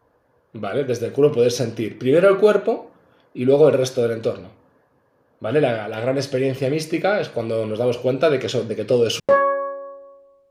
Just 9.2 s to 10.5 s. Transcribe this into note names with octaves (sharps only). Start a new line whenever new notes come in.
C#5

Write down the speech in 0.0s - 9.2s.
¿vale? Desde el cuerpo poder sentir primero el cuerpo y luego el resto del entorno. ¿Vale? La, gran experiencia mística es cuando nos damos cuenta de que, de que todo es